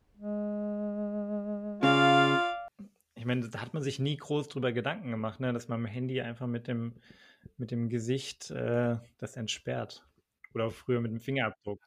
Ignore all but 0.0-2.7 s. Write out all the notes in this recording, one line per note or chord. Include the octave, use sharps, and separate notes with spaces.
G#3
C#3 F4 D5 F5